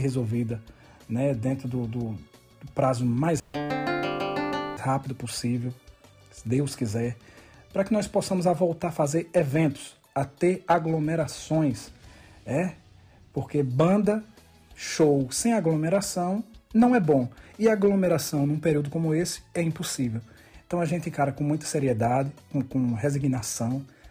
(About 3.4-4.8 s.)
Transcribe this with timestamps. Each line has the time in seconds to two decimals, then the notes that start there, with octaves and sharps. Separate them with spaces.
3.54 D3
3.70 C4
3.87 F4
4.03 G3
4.20 G3
4.36 D4
4.53 D4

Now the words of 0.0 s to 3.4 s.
resolvida né, dentro do, do, prazo mais